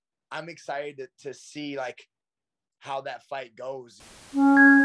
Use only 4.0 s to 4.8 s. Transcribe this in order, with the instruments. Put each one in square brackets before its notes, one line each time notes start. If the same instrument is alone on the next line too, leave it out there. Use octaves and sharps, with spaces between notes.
[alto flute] C#4
[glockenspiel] G#6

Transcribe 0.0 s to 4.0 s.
I'm excited to, to see like how that fight goes.